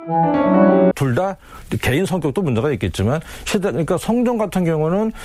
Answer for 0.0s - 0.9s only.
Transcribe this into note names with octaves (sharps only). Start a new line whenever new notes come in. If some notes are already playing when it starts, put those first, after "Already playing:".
Already playing: E4
E3
D4
C#4
F#3 E4
G3 F#4
F#3
G4
F#3